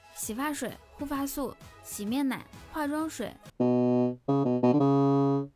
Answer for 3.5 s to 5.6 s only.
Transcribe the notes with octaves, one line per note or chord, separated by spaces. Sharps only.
B2
C#3
B2
B2
D3
C#3